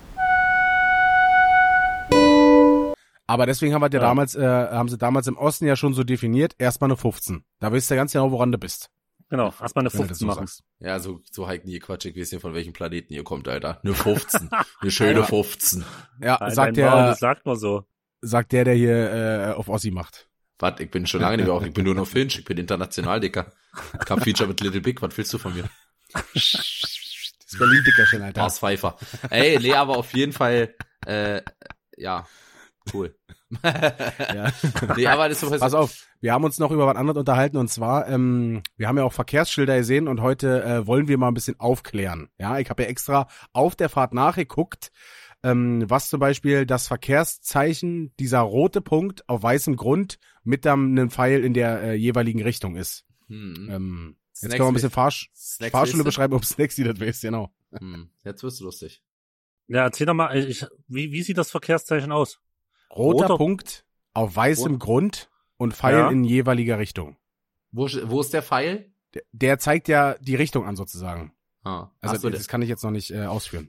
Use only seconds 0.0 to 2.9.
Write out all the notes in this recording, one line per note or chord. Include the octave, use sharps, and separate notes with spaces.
F#5
D4 B4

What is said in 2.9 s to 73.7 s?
Aber deswegen haben wir ja, Ja. damals, äh, haben sie damals im Osten ja schon so definiert, erstmal eine 15. Da weißt du ganz genau, woran du bist. Genau, erstmal eine Wenn du das 15 so machen. sagst. Ja, so, so halt nie Quatsch. Ich weiß nicht, von welchem Planeten ihr kommt, Alter. Eine 15. Eine schöne Ja. 15. Ja, Nein, sagt der, das sagt man so. sagt der, der hier äh, auf Ossi macht. Warte, ich bin schon lange nicht mehr auf. Ich bin nur noch Finch. Ich bin international, Dicker. Ich hab Feature mit Little Big. Was willst du von mir? Das Berlin-Dickerchen, Alter. Lars Pfeiffer. Ey, nee, aber auf jeden Fall, äh, ja, cool. Ja. nee, aber das ist Pass auf, wir haben uns noch über was anderes unterhalten und zwar, ähm, wir haben ja auch Verkehrsschilder gesehen und heute äh, wollen wir mal ein bisschen aufklären. Ja, ich habe ja extra auf der Fahrt nachgeguckt, ähm, was zum Beispiel das Verkehrszeichen, dieser rote Punkt auf weißem Grund mit einem Pfeil in der äh, jeweiligen Richtung ist. Hm. Ähm, jetzt Snacks können wir ein bisschen Fahrsch Snacks Fahrschule weißt beschreiben, ob Snacks die das weiß, genau. Hm. Jetzt wirst du lustig. Ja, erzähl doch mal, ich, wie, wie sieht das Verkehrszeichen aus? Roter, Roter- Punkt auf weißem Rot- Grund und Pfeil Ja. in jeweiliger Richtung. Wo, wo ist der Pfeil? Der, der zeigt ja die Richtung an sozusagen. Ah, Also so, das kann ich jetzt noch nicht äh, ausführen.